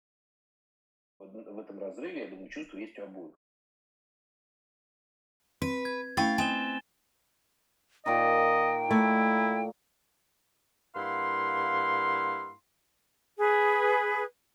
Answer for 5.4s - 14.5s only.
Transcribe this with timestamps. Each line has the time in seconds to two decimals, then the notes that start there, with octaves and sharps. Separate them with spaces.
5.62 C4 B4
5.85 G#6
6.17 A3 C#4 E4 F5 G5 B5 C#6 A6
6.38 C4 D#4 B4 G5 G#5 E7 G7
8.06 A#2 D#3 D#5 G5
8.91 A3 E4
10.96 G2 A#3 E4 F5 F#5 C6
13.38 G#4 B4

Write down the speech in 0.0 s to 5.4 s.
Вот в этом разрыве, я думаю, чувство есть у обоих.